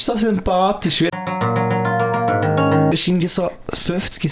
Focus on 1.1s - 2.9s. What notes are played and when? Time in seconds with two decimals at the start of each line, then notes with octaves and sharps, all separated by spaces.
1.12 F#3
1.27 F#3
1.41 A#2
1.56 F#3
1.70 F#3
1.85 F4
1.99 A#3
2.14 A#3
2.28 G#2
2.42 D#3
2.57 C#4
2.71 D#3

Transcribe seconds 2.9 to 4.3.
ist irgendwie so 50,